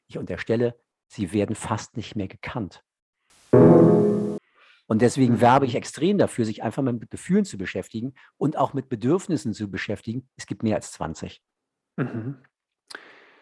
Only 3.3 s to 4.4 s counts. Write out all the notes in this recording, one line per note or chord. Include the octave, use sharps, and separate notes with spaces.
B2
E3
F3
E3
G#3